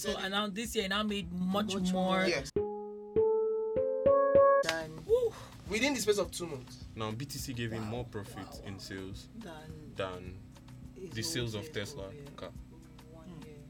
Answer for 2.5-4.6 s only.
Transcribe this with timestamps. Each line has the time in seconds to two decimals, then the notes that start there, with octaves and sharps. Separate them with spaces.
2.56 G#4
3.16 A4
3.76 C5
4.06 C#5
4.35 C#5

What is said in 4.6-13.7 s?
than Woo. Within the space of two months. Now BTC gave him more profit in sales than than the sales of Tesla oh, car hmm.